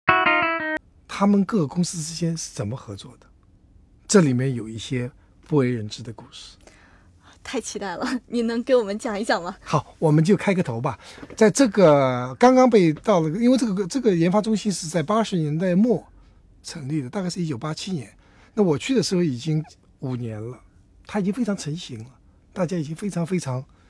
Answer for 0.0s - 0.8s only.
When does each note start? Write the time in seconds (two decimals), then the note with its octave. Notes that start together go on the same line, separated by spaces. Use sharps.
0.09 E4 F#4
0.26 D#4 F4
0.42 E4
0.60 D#4